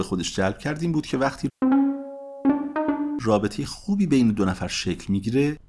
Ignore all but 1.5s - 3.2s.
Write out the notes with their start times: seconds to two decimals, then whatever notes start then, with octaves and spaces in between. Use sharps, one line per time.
1.62 C4
1.72 C#4
2.45 C#4
2.49 D4
2.76 D#4
2.88 D4